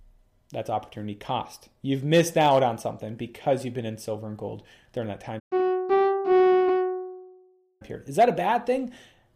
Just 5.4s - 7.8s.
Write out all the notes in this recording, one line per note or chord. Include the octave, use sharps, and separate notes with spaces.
F#4
G4
F#4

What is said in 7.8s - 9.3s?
period. Is that a bad thing?